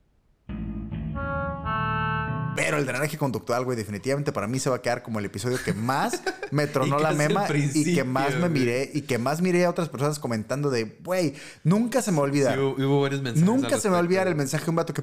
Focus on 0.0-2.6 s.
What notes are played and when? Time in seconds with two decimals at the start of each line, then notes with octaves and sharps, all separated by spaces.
0.49 A1 G#3
0.91 G#1 D2 A3
1.15 D1 E2 C#4
1.65 D#1 A3
2.27 B2 D#3 F#3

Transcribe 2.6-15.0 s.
Pero el drenaje conductual, güey, definitivamente para mí se va a quedar como el episodio que más me tronó la mema y que más me miré y que más miré a otras personas comentando de, güey, nunca se me va a olvidar. hubo, varios mensajes nunca se me va a olvidar el mensaje de un vato que